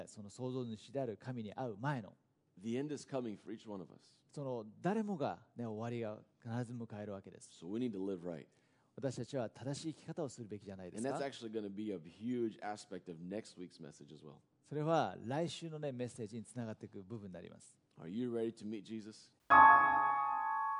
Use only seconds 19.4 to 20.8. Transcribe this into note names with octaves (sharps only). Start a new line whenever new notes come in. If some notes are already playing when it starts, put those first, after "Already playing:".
G#5 A5 C6 C#6 D#6 G#6